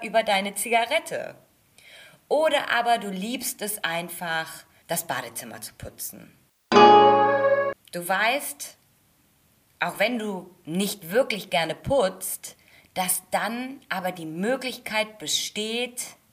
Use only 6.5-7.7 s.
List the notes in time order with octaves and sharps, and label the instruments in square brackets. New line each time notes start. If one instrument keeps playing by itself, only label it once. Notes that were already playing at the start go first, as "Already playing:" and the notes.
[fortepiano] A#2 G#3 D6 [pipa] D3 G#4 [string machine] C#5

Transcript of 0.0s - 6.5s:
über deine Zigarette. Oder aber du liebst es einfach, das Badezimmer zu putzen.